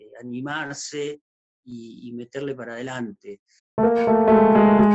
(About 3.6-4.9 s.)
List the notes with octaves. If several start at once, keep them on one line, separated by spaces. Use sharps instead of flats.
A3
A#3
A3
A3
G#3
G#3
G#3